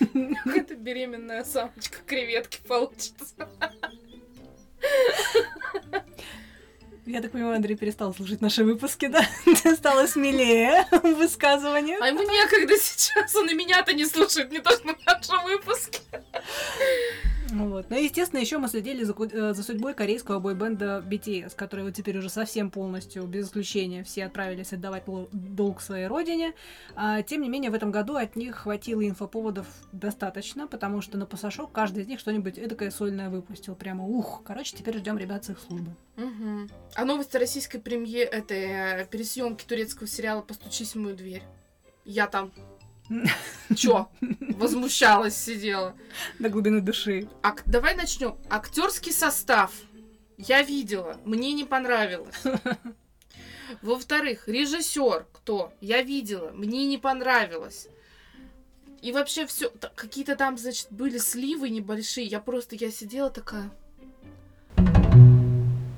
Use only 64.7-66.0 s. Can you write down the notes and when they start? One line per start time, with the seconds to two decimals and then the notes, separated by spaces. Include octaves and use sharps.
64.78 F3
64.86 E3
64.95 G2
65.03 A3
65.12 B2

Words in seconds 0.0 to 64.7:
Какая-то беременная самочка креветки получится. Я так понимаю, Андрей перестал слушать наши выпуски, да? Ты стала смелее в высказываниях. А ему некогда сейчас, он и меня-то не слушает, не то что наши выпуски. Вот. Ну и, естественно, еще мы следили за, э, за судьбой корейского бойбенда BTS, который вот теперь уже совсем полностью, без исключения, все отправились отдавать долг своей родине. А, тем не менее, в этом году от них хватило инфоповодов достаточно, потому что на пасашок каждый из них что-нибудь эдакое сольное выпустил. Прямо ух. Короче, теперь ждем ребят с их службы. Мгм. А новости российской премьеры, этой э, пересъемки турецкого сериала «Постучись в мою дверь». Я там чё? Возмущалась, сидела. До глубины души. Ак- давай начнем. Актерский состав. Я видела, мне не понравилось. Во-вторых, режиссер кто? Я видела, мне не понравилось. И вообще все, какие-то там, значит, были сливы небольшие. Я просто, я сидела такая.